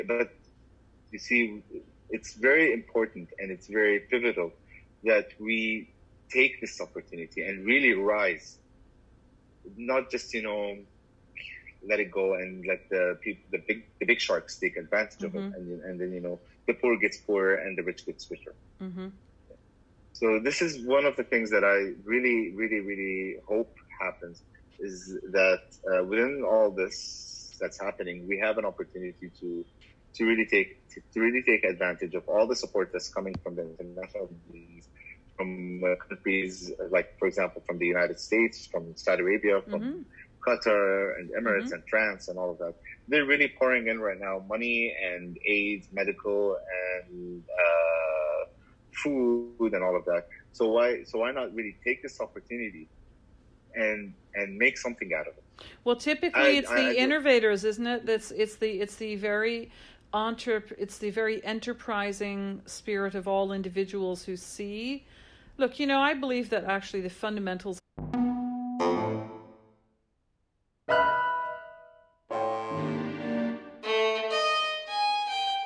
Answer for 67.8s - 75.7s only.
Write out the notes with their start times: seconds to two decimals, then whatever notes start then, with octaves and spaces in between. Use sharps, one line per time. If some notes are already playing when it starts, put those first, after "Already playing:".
67.98 G#1
68.13 B3
68.80 F2
68.96 A2
70.88 B4 D#5 E5 B5 F6 F#6
72.31 A2 C#5 F5 G5 C6
72.70 G#1 A#3 D4 G4
73.17 F#2 D5
73.83 A3
74.31 D#5
74.88 G#5
75.29 G5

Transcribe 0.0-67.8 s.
but you see, it's very important and it's very pivotal that we take this opportunity and really rise. Not just you know let it go and let the people, the big, the big sharks take advantage of Mhm. it, and and then you know the poor gets poorer and the rich gets richer. hmm So this is one of the things that I really, really, really hope happens is that uh, within all this that's happening, we have an opportunity to to really take to, to really take advantage of all the support that's coming from the international communities, from uh, countries like, for example, from the United States, from Saudi Arabia, from hmm Qatar and Emirates mm-hmm. and France and all of that. They're really pouring in right now money and aid, medical and uh, food and all of that. So why so why not really take this opportunity and and make something out of it? Well, typically I, it's the I, I innovators, isn't it? That's it's the it's the very entrep- it's the very enterprising spirit of all individuals who see. Look, you know, I believe that actually the fundamentals